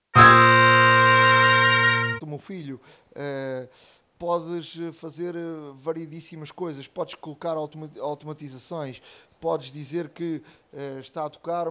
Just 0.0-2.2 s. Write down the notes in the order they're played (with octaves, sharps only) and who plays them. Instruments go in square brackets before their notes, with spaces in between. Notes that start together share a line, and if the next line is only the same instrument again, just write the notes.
[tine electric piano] A#2 [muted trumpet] A#4 [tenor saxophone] C5 [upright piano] D#6 E6 G#6